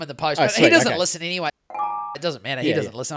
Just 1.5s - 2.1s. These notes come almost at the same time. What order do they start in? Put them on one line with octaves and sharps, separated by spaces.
F#5 G#5 D6 A#5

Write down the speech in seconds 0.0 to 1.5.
him in the post, Oh, but he doesn't okay. listen anyway.